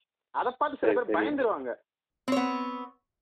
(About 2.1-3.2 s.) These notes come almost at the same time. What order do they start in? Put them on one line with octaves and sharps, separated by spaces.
C4 C#5 B3